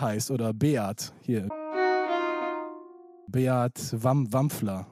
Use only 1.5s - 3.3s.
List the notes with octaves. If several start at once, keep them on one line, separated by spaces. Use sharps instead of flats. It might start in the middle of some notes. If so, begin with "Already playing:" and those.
Already playing: D#4
F#4
F4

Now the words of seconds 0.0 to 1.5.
heißt oder Beat. Hier,